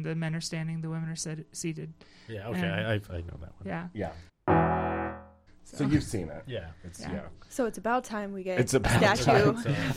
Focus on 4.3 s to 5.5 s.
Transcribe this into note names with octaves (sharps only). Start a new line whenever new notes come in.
E1 E2 E3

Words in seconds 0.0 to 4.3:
The men are standing, the women are set, seated. yeah okay and- I, I I know that one Yeah, yeah.